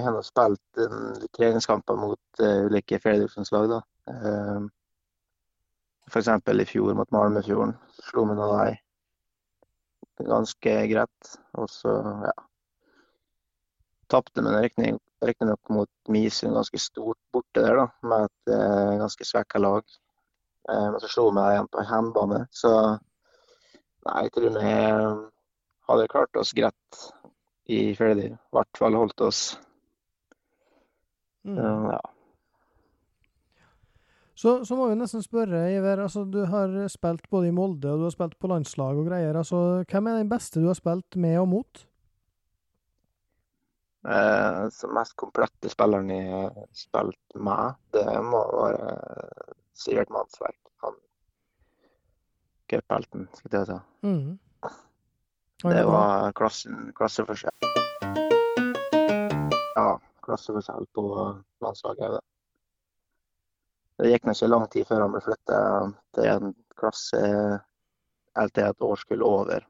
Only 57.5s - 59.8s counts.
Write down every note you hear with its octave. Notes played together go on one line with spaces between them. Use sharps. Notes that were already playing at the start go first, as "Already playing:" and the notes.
D5
D5
G2
D#4
A#4
B3
C#5
D#4
G#3
D2
D5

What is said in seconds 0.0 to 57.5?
har spilt um, treningskamper mot uh, ulike fjerdedivisjonslag, da. Uh, F.eks. i fjor mot Malmöfjorden Slo vi nå dem ganske greit. Og så, ja Tapte vi riktignok mot Misund ganske stort borte der, da, med et uh, ganske svekka lag. Eh, men så slo vi dem igjen på hjemmebane. Så nei, jeg tror vi hadde klart oss greit i ferdig. I hvert fall holdt oss. Mm. Uh, ja. Så, så, må vi nesten spørre, Iver. Altså, du har spilt både i Molde og du har spilt på landslag og greier. Altså, hvem er den beste du har spilt med og mot? Eh, som mest komplette spilleren jeg har spilt med, det må være Sivert Mannsverk. Han cuphelten, skal jeg si. Mm. Det var klassen, klasseforskjell,